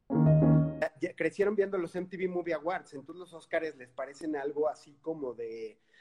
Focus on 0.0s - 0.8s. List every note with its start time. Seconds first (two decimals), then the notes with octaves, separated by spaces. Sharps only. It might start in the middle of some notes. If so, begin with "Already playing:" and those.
0.10 D#3 A#3 C#4
0.25 D#2 D#5
0.42 D#3 A#3 C#4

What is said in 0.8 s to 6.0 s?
crecieron viendo los MTV Movie Awards, entonces los Oscars les parecen algo así como de,